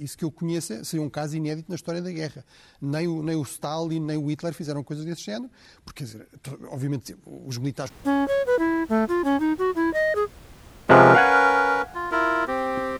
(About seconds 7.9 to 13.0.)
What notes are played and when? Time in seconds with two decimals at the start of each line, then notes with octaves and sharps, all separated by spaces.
8.05 C#4
8.28 C#5
8.47 B4
8.59 E4
8.89 A3
9.09 F4
9.24 C#4
9.40 D#4
9.59 F#4
9.76 E4
9.94 D#5
10.15 G#4
10.89 C3 F3 G#3 C#4 A#4 B4
11.15 F5 F#5 G#5
11.95 F4
12.12 E4 F4 A#4
12.48 C4 G4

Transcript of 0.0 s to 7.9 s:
Isso que eu conheço seria um caso inédito na história da guerra. Nem o, nem o Stalin, nem o Hitler fizeram coisas desse género, porque, dizer, obviamente, os militares